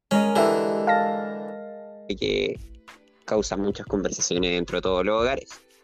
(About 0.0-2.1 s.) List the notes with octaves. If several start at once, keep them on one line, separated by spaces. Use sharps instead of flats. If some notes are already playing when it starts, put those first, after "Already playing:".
G#3 C#4 A#4 D#5
D3 E3 G4 E5
F5 A5 A#6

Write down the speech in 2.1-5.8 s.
que causa muchas conversaciones dentro de todos los hogares.